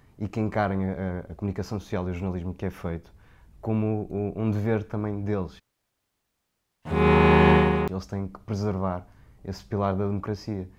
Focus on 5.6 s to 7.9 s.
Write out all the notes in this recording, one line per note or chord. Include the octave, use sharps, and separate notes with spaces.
D#2 F#3 G#3